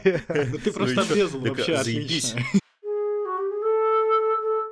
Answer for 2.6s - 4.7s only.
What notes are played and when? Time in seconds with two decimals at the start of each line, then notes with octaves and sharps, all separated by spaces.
2.84 G#4
3.25 F#4
3.38 G4
3.50 G#4
3.62 A4
4.41 A4